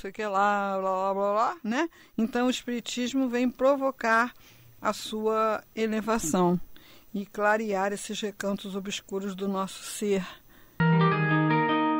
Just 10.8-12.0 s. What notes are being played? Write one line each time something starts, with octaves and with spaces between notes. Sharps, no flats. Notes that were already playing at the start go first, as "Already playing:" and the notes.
Already playing: E3 A#4
G3
G4
D#3 G#4
D#4
A#3 A#4
D#4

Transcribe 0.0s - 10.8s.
sei o que lá, blá blá blá, blá né? Então, o Espiritismo vem provocar a sua elevação e clarear esses recantos obscuros do nosso ser.